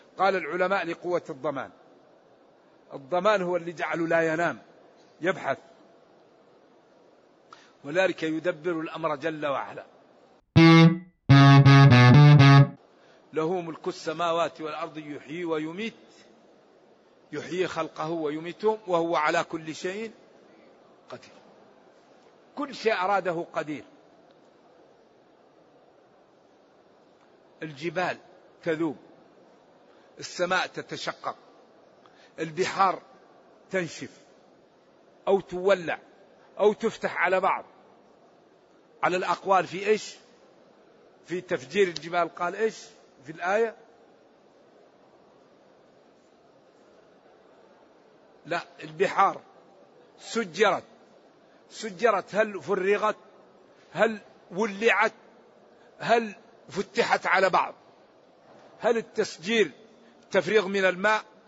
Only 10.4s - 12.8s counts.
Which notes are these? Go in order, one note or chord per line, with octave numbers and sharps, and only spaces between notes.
E3
C#3
C#3
B2
D3
C#3